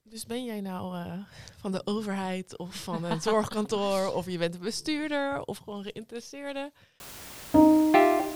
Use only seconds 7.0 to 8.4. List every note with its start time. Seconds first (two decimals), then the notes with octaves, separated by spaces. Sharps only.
7.54 D#4
7.94 F4 G4 E5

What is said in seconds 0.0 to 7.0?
dus ben jij nou eh, van de overheid of van een zorgkantoor of je bent een bestuurder of gewoon geïnteresseerde,